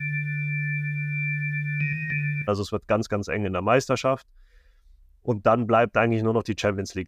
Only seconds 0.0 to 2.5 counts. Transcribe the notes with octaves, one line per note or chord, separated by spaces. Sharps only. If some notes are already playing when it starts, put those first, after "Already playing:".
Already playing: D3
D#3
D3